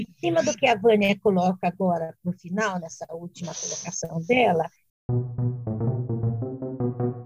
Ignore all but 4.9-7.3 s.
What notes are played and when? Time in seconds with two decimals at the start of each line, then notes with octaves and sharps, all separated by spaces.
5.09 B2
5.38 B2
5.67 A2
5.80 A#2
5.87 C3
5.94 B2
6.09 A#2
6.23 A#2
6.42 C3
6.62 C3
6.80 B2
7.00 B2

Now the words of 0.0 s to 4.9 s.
em cima do que a Vânia coloca agora no final, nessa última colocação dela,